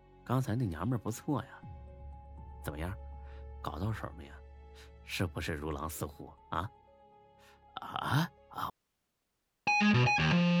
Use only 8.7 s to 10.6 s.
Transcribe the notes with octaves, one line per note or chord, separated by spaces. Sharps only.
G#5
G#3
B2
G#5
D#2
F3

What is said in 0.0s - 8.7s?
刚才那娘们不错呀，怎么样，搞到手没呀？是不是如狼似虎啊？啊啊！